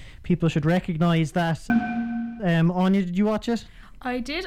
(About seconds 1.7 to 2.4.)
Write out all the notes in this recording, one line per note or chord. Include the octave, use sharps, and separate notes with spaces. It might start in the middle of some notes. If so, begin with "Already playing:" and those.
Already playing: A#3